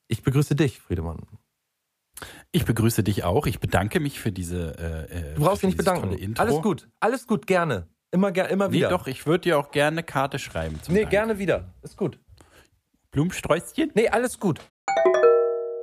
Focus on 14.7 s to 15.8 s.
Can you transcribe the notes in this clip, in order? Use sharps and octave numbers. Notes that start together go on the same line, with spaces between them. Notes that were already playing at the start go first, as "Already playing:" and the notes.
G5
E5
F#4
D#5
A#4